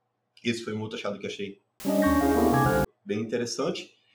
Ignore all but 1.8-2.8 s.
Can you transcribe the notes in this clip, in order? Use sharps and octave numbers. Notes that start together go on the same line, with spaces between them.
G3 C#4 D4 D#5
D#2 C#4 D4 C#6 G6 A#6
C#4 E4 G#4 F5
A#3 B3 D4 E4 G4 A4
C3 A4 G#5 D6 G#6
C2 D3 C5 F#5 F6 F#6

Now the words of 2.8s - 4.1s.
bem interessante.